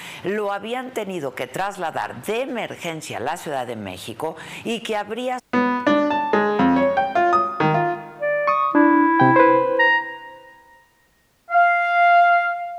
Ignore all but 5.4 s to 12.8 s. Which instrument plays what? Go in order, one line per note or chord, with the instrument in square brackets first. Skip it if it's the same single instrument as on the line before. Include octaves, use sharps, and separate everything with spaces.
[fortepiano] B3
D4
A5
G#3
F2
C#5
G5
F4
D#6
D#3
F4
[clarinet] D5
[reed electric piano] C#6 D#6
[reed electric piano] D4 [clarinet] E4
[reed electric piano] C3 G5
B4 C5
[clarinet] A#5
[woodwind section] F5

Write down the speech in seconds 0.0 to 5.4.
lo habían tenido que trasladar de emergencia a la Ciudad de México y que habría